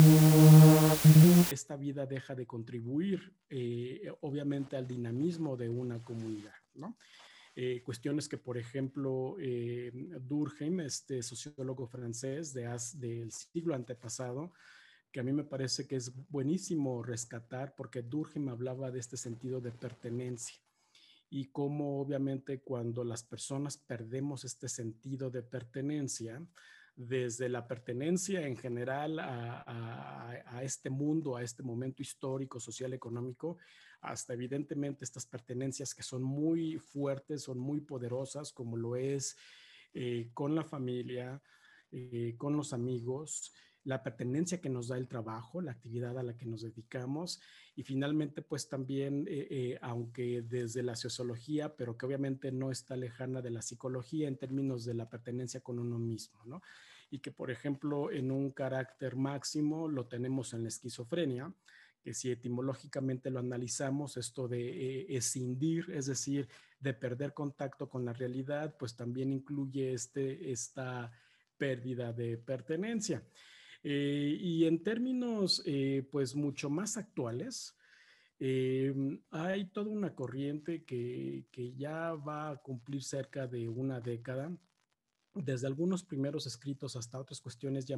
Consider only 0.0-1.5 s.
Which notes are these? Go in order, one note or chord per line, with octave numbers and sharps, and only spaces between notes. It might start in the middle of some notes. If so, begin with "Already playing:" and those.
Already playing: D#3
D#3
D#3
F3